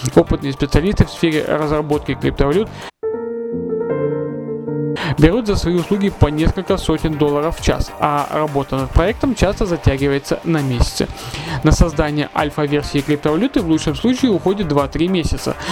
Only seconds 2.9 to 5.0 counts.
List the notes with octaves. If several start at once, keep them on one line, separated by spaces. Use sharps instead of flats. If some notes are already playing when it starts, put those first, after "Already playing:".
A4
A#3 A#4
F2
A4
A#4
D3 A4 C5
A4
A#4
A#3
A4
D3 A#4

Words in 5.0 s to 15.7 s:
берут за свои услуги по несколько сотен долларов в час, а работа над проектом часто затягивается на месяцы. На создание альфа-версии криптовалюты в лучшем случае уходит 2-3 месяца,